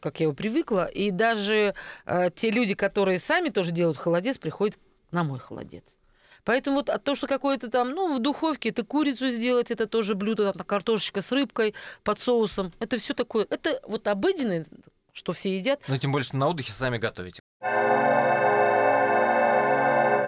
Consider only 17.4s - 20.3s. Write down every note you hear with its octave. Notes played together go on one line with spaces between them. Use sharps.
A#2 C#3 G#3 C5 F#5 A5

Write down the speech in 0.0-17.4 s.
как я его привыкла. И даже э, те люди, которые сами тоже делают холодец, приходят на мой холодец. Поэтому вот то, что какое-то там, ну, в духовке, это курицу сделать, это тоже блюдо, там, картошечка с рыбкой под соусом, это все такое, это вот обыденный что все едят. Ну, тем более, что на отдыхе сами готовите,